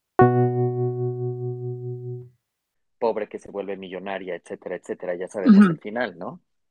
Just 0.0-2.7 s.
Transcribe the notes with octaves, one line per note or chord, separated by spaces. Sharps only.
B2 F#4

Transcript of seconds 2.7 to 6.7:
pobre que se vuelve millonaria, etcétera, etcétera. Ya sabemos Ujú. el final, ¿no?